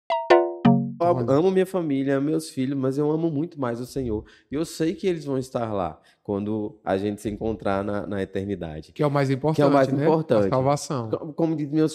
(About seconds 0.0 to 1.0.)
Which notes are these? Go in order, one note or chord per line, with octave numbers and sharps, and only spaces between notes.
E5 A#5
F4 B4 D5 E5 F#5 A#5
C#3 F#3 A#3